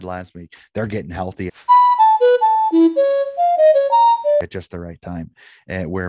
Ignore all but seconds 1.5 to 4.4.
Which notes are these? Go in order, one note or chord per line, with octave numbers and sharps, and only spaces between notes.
B5
A5
B4
A5
E4
C#5
F5
D#5
C#5
A#5
D5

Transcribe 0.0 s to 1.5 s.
last week, they're getting healthy